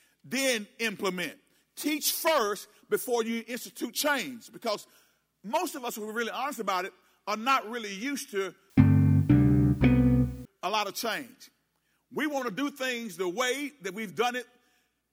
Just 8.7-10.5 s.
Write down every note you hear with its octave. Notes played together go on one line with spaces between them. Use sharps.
G2 D3 A3 C4
D2 C3 G3 D4
C2 C3 E3 B3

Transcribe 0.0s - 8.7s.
then implement. Teach first before you institute change because most of us, who are really honest about it, are not really used to